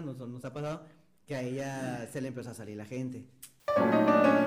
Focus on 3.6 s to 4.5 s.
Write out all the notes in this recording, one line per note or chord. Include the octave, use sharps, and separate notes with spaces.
D5
A#2 F#3 A3 C#4 C#5
D#4 D#5
D4 D5
C#4 C#5